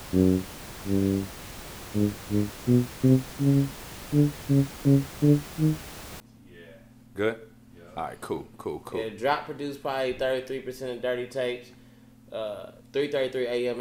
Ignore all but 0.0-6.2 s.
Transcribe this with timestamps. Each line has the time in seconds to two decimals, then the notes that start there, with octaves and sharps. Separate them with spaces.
0.13 F#2
0.86 G2
1.95 G#2
2.31 G#2
2.68 B2
3.03 C3
3.40 C#3
4.13 D3
4.49 C#3
4.85 C#3
5.22 D3
5.58 D#3